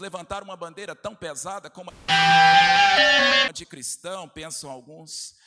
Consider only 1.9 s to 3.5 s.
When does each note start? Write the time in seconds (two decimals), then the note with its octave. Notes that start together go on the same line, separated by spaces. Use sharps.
2.10 E3 G5
2.31 E3
2.54 F3
2.76 G3
2.97 C#4 D5
3.19 B3 C#5
3.32 C4